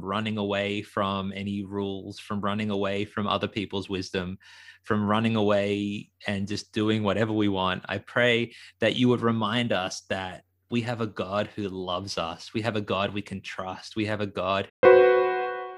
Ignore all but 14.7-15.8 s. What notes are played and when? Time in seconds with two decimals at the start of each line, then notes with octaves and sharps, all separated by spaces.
14.83 F#4 B4 C5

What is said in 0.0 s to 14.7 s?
running away from any rules, from running away from other people's wisdom, from running away and just doing whatever we want, I pray that you would remind us that we have a God who loves us. We have a God we can trust. We have a God